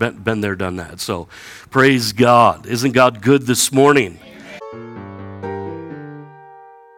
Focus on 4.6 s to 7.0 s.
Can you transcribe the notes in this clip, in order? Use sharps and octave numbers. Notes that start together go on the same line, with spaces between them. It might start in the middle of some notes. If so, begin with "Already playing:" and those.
Already playing: A4 C#5
A#2
G2
G2
G2 G4 A#4
E3
D3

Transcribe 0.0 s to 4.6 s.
Been, been there, done that. So praise God. Isn't God good this morning?